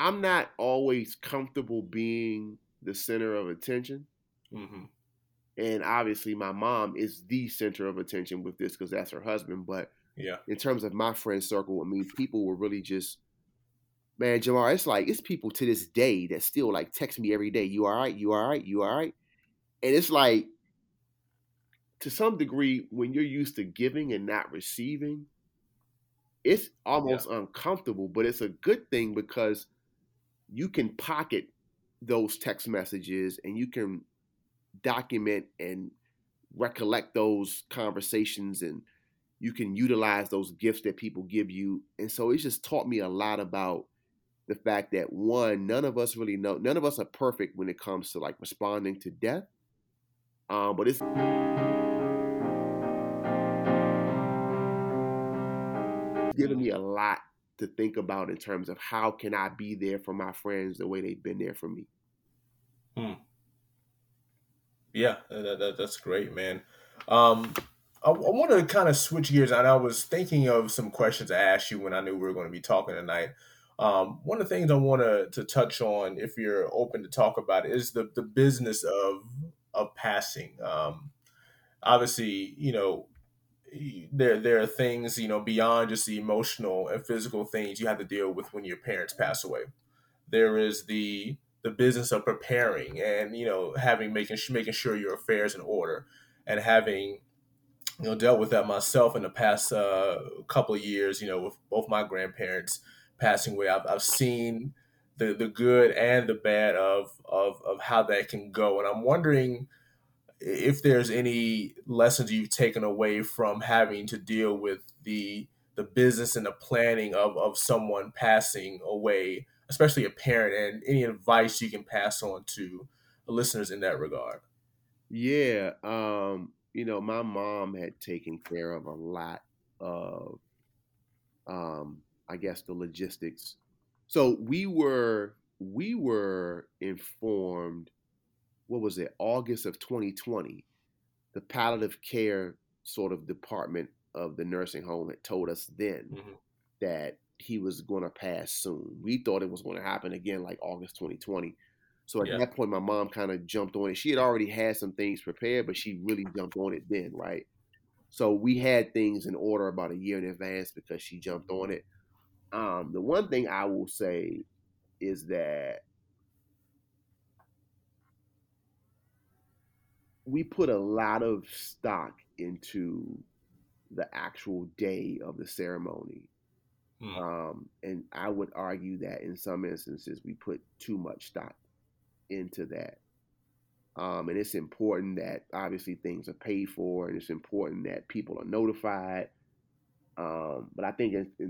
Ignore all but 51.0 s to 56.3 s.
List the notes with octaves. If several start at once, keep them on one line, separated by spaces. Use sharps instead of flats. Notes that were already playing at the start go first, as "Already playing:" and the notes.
Already playing: C#3 G#3 D#4 G4
C#3 G#3 D#4 G4
C#3 G#3 D#4 G4
C#3 G#3 D#4 G4
A#2 F3 C4 D#4 G4
A#2 F3 C4 D#4 G4
A#2 F3 C4 D#4 G4
A#2 F3 C4 D#4 G4
C3 G3 C4
C3 G3 C4
C3 G3 C4
C3 G3 C4
G#3 D#4 G4
G#3 D#4 G4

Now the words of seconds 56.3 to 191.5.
given me a lot to think about in terms of how can I be there for my friends the way they've been there for me. Hmm. Yeah, that, that, that's great, man. Um, I, I want to kind of switch gears, and I was thinking of some questions to ask you when I knew we were going to be talking tonight. Um, one of the things I want to, to touch on, if you're open to talk about it, is the, the business of of passing. Um, obviously, you know, there there are things you know beyond just the emotional and physical things you have to deal with when your parents pass away. There is the the business of preparing and you know having making making sure your affairs in order and having you know dealt with that myself in the past uh, couple of years. You know, with both my grandparents passing away, I've, I've seen the the good and the bad of of of how that can go, and I'm wondering if there's any lessons you've taken away from having to deal with the the business and the planning of, of someone passing away, especially a parent, and any advice you can pass on to listeners in that regard. Yeah, um, you know, my mom had taken care of a lot of, um, I guess, the logistics. So we were we were informed what was it, August of 2020, the palliative care sort of department of the nursing home had told us then mm-hmm. that he was going to pass soon. We thought it was going to happen again like August 2020. So at yeah. that point, my mom kind of jumped on it. She had already had some things prepared, but she really jumped on it then, right? So we had things in order about a year in advance because she jumped on it. Um, the one thing I will say is that we put a lot of stock into the actual day of the ceremony. Hmm. Um, and I would argue that in some instances we put too much stock into that. Um, and it's important that obviously things are paid for, and it's important that people are notified. Um, but I think in, in